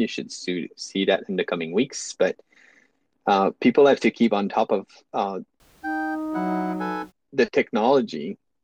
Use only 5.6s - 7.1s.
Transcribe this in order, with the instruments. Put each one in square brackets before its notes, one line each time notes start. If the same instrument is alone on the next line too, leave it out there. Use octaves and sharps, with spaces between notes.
[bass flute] D#4 [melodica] G5
[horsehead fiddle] F#3 [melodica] E4 F#5
[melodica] A4 B4 G#5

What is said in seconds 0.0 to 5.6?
You should see that in the coming weeks. But uh, people have to keep on top of uh,